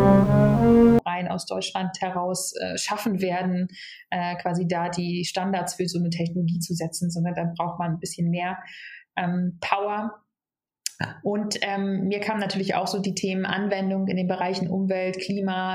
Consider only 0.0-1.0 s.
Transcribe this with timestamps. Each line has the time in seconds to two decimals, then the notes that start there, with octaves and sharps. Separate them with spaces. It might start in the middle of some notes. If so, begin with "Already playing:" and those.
Already playing: D2 C3 G3
0.25 F#2 C#3 G#3
0.58 A#3